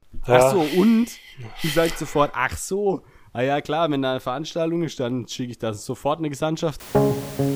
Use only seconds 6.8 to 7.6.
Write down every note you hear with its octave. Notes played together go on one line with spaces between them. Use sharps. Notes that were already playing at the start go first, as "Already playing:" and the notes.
C#3 G#3 C#4
C#3